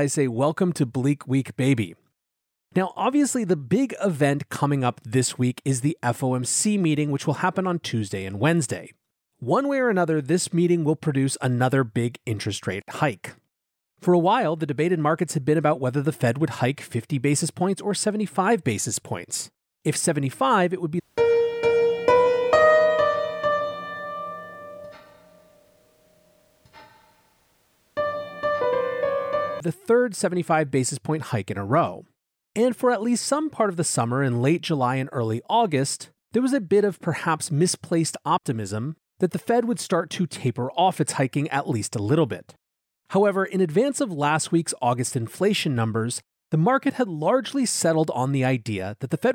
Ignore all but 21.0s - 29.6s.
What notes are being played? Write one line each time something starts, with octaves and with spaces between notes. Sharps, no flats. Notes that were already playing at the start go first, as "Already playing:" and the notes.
A#4
A#4
B4
D#5
D5
D5
D5
D5
B4
C5
C#5
D5